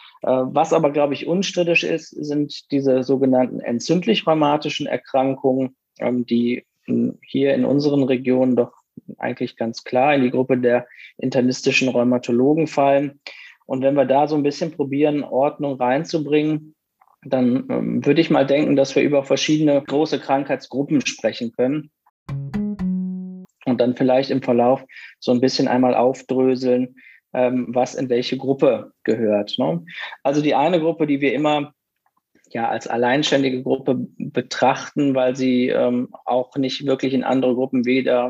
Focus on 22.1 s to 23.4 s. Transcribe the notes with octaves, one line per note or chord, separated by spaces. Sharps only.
C#3
G#3
F#3